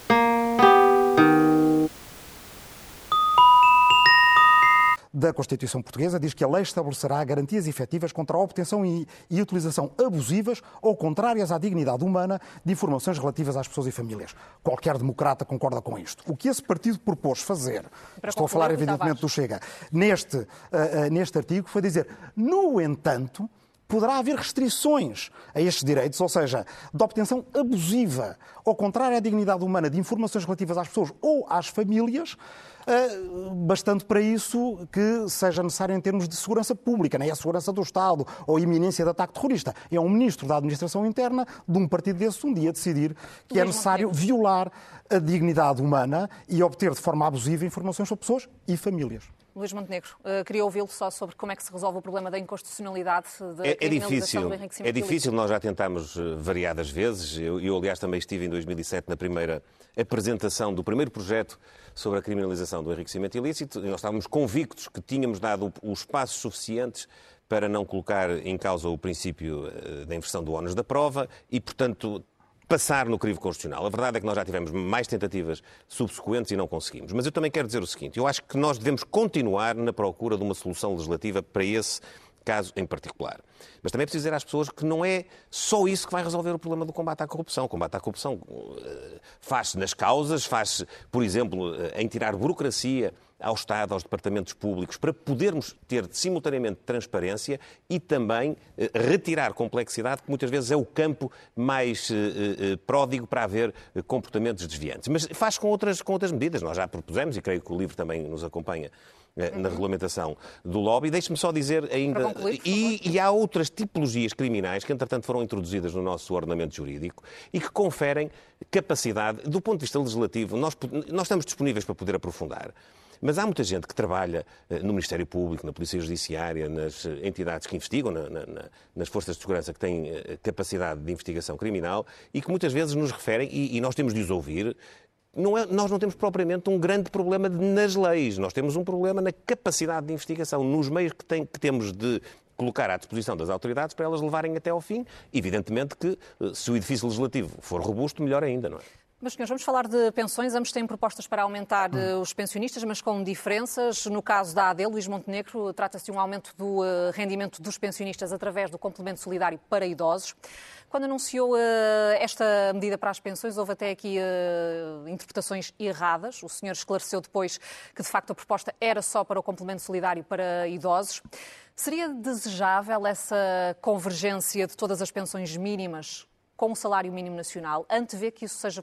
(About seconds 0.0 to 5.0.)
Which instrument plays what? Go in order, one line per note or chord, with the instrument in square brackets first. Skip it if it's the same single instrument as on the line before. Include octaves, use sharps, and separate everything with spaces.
[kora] A#3
B3 G4
D#3
[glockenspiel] D#6
B5
E7
F7
A#6
D#6
C7